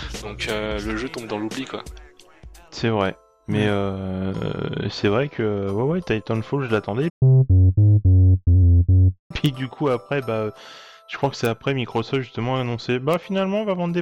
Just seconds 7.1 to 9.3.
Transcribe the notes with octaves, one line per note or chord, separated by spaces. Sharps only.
C3
F#2
G#2
F#2
F2
F#2
F2
F#2